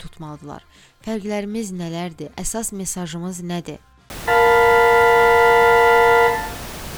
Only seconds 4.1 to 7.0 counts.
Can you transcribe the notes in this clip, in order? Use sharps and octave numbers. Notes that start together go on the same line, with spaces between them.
A#4 F5 A5 B5